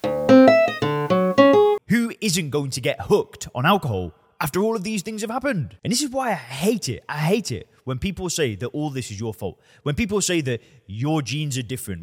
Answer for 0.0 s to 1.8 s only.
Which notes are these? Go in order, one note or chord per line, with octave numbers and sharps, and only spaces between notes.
D2
C4
E5
D#5
D3
F#3
C#4
G#4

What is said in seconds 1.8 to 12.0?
Who isn't going to get hooked on alcohol after all of these things have happened? And this is why I hate it. I hate it when people say that all this is your fault. When people say that your genes are different.